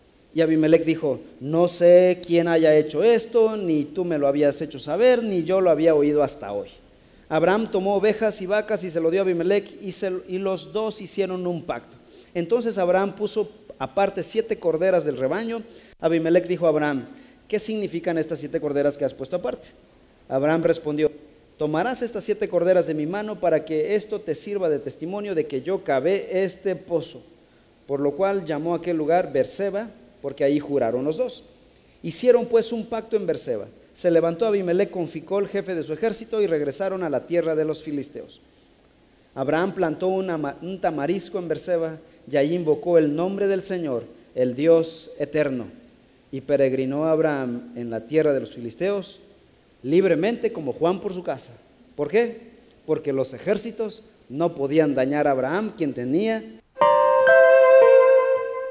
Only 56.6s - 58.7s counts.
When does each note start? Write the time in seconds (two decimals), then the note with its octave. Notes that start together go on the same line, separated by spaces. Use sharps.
56.81 C5 D5 A#5 C6
57.27 E5 G6
57.82 A#4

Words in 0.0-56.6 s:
Y Abimelech dijo, no sé quién haya hecho esto, ni tú me lo habías hecho saber, ni yo lo había oído hasta hoy. Abraham tomó ovejas y vacas y se lo dio a Abimelech y, los dos hicieron un pacto. Entonces Abraham puso aparte siete corderas del rebaño. Abimelech dijo a Abraham, ¿qué significan estas siete corderas que has puesto aparte? Abraham respondió, tomarás estas siete corderas de mi mano para que esto te sirva de testimonio de que yo cavé este pozo. Por lo cual llamó a aquel lugar Berseba, porque ahí juraron los dos. Hicieron pues un pacto en Berseba. Se levantó Abimelech con Ficol, jefe de su ejército, y regresaron a la tierra de los filisteos. Abraham plantó un tamarisco en Berseba y allí invocó el nombre del Señor, el Dios eterno. Y peregrinó Abraham en la tierra de los filisteos libremente como Juan por su casa. ¿Por qué? Porque los ejércitos no podían dañar a Abraham, quien tenía